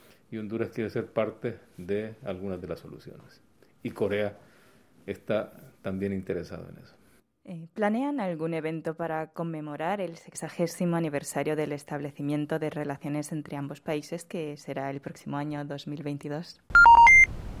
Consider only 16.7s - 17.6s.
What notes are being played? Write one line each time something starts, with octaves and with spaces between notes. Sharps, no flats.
F6
A#5
A#5
C7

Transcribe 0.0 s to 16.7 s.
y Honduras quiere ser parte de algunas de las soluciones. Y Corea está también interesado en eso. Eh, ¿Planean algún evento para conmemorar el sexagésimo aniversario del establecimiento de relaciones entre ambos países, que será el próximo año 2022?